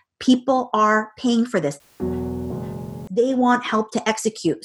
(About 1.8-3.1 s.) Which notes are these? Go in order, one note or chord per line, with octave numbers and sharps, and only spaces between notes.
E1 E2 B2 F#3
F#1 E2 B2 G#3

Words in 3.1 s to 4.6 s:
They want help to execute.